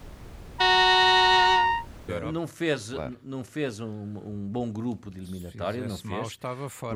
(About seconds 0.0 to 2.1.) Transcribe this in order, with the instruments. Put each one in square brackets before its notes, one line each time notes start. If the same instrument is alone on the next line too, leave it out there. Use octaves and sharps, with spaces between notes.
[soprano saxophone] F#4 [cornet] A#5